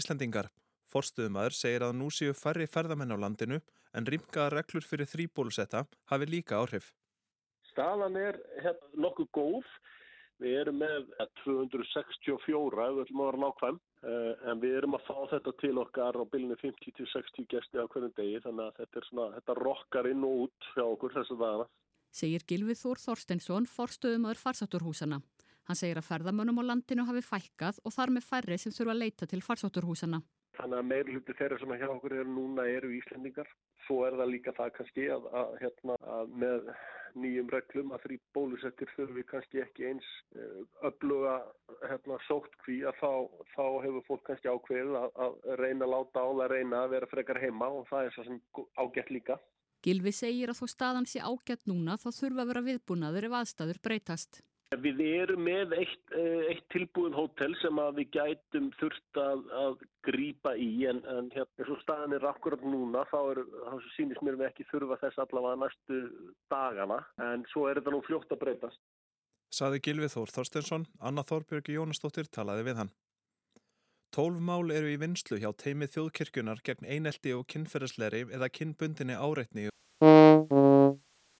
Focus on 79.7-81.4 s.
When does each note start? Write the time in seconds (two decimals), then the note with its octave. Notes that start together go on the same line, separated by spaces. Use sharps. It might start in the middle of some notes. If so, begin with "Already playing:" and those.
80.02 D#3
80.52 C#3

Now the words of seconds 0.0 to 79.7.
Íslandingar. Forstuðumæður segir að nú séu færri ferðamenn á landinu en rýmkaða reglur fyrir þrýbólusetta hafi líka áhrif. Staðan er hérna, nokkuð góð. Við erum með 264 ef við ætlum að vera nákvæm eh, en við erum að fá þetta til okkar á bylunni 50-60 gesti á hvernig degi þannig að þetta, svona, þetta rokkar inn og út hjá okkur þessu dagana. Segir Gilvið Þór Þorstensson, forstuðumöður farsátturhúsana. Hann segir að ferðamönnum á landinu hafi fækkað og þar með færri sem þurfa að leita til farsátturhúsana. Þannig að meir hluti þeirra sem hjá okkur eru núna eru Íslendingar. Svo er það líka það kannski að, að, hérna, að með nýjum reglum að þrý bólusettir þurfi kannski ekki eins eh, öfluga hérna, sótt kví að þá, þá hefur fólk kannski ákveðið að, að reyna að láta á það að reyna að vera frekar heima og það er svo sem ágætt líka. Gilvi segir að þó staðan sé ágætt núna þá þurfa að vera viðbúnaður ef aðstæður breytast. Við erum með eitt, eh, eitt tilbúin hótel sem að við gætum þurft að, að grýpa í en, en hérna svo staðan er akkurat núna þá, er, þá sýnist mér við ekki þurfa þess allavega næstu dagana en svo er þetta nú fljótt að breytast. Saði Gilvið Þór Þorstensson, Anna Þorbjörgi Jónastóttir talaði við hann. Tólf mál eru í vinslu hjá teimi þjóðkirkjunar gegn einelti og kinnferðisleiri eða kinnbundinni áreitni